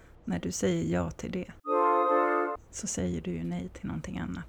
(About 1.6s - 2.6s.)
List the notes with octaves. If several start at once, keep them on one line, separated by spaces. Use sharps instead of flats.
D4 F4 A4 C5 D#6
D4 F4 A4 C5